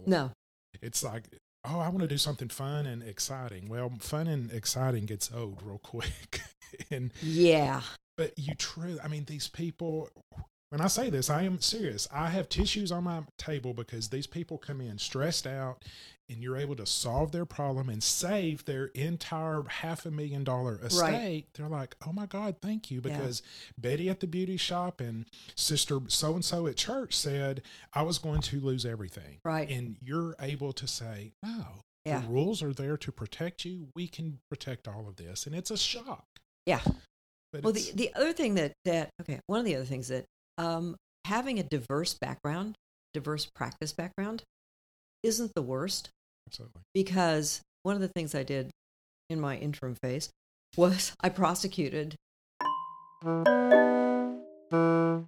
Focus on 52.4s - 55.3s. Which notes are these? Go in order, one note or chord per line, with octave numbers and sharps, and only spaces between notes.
B5 C6
E3
B3 C#5 D5 B5
D#4 G4 D#5
E3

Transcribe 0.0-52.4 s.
No. It's like oh, I want to do something fun and exciting. Well, fun and exciting gets old real quick. and yeah. But you true, I mean, these people, when I say this, I am serious. I have tissues on my table because these people come in stressed out and you're able to solve their problem and save their entire half a million dollar estate, they're like, oh my God, thank you. Yeah. Because Betty at the beauty shop and sister so and so at church said I was going to lose everything. Right. And you're able to say, no, Yeah. the rules are there to protect you. We can protect all of this. And it's a shock. Yeah. But Well, the, the other thing that, that, okay, one of the other things that um, having a diverse background, diverse practice background, isn't the worst absolutely. because one of the things I did in my interim phase was I prosecuted